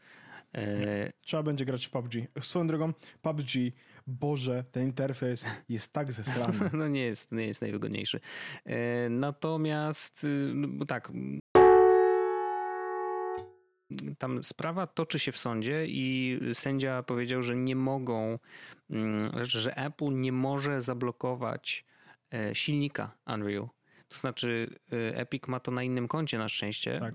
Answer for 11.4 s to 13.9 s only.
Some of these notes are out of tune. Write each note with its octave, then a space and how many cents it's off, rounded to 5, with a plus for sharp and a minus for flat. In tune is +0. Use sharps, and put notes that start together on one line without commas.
F#4 +0 A4 +0 G#5 +0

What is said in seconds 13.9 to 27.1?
tam sprawa toczy się w sądzie i sędzia powiedział, że nie mogą, mm, że Apple nie może zablokować e, silnika Unreal. To znaczy Epic ma to na innym koncie na szczęście, tak.